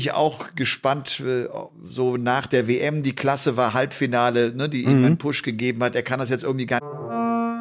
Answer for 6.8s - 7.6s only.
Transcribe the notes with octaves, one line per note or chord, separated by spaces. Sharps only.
D3
C3
A#2
A#3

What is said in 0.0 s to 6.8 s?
ich auch gespannt, äh, so nach der WM, die Klasse war Halbfinale, ne, die ihm Mhm. einen Push gegeben hat. Er kann das jetzt irgendwie gar